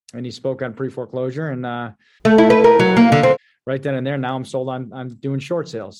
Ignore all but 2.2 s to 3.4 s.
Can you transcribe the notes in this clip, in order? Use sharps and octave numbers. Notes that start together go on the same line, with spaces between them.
A3
E4
B4
A#4
F#3
A#3
D3
C4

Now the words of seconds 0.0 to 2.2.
and he spoke on pre foreclosure. And uh,